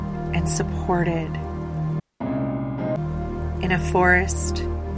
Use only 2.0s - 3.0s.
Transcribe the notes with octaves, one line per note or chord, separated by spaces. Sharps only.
C2 A#2 G#3 C#4
C3 F3 G#3 D#4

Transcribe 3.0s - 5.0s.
in a forest,